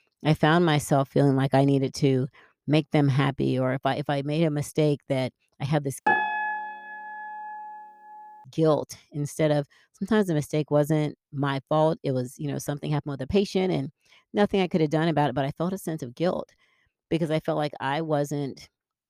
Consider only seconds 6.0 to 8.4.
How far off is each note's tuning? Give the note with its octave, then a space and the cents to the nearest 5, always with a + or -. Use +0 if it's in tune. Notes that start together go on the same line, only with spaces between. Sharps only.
G#5 +40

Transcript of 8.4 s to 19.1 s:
guilt instead of sometimes the mistake wasn't my fault. It was, you know, something happened with a patient and nothing I could have done about it, but I felt a sense of guilt because I felt like I wasn't